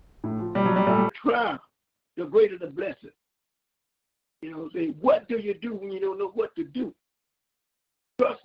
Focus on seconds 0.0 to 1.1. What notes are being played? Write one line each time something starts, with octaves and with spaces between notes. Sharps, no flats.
A2
F3
B2 G3
F#3
G3
A#2 G3 A3